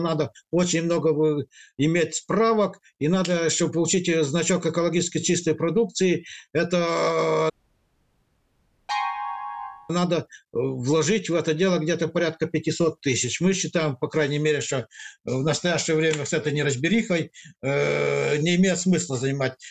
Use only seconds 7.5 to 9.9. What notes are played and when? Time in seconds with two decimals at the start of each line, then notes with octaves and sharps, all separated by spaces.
8.89 G5 G#5 A#5 C6 C#6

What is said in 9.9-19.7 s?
надо вложить в это дело где-то порядка 500 тысяч. Мы считаем, по крайней мере, что в настоящее время с этой неразберихой не имеет смысла занимать